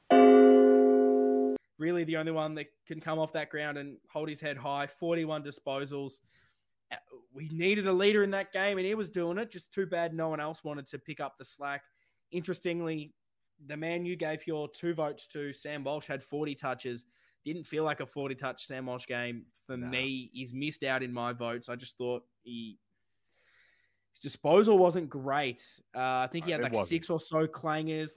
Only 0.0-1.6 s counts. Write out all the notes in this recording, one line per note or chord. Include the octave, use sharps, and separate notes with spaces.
C4 F#4 G#4 C5 D#5 F5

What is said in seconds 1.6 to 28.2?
really the only one that can come off that ground and hold his head high. 41 disposals. We needed a leader in that game, and he was doing it. Just too bad no one else wanted to pick up the slack. Interestingly, the man you gave your two votes to, Sam Walsh, had 40 touches. Didn't feel like a 40 touch Sam Walsh game. For Nah. me, he's missed out in my votes. I just thought he his disposal wasn't great. Uh, I think he Uh, had like six or so clangers.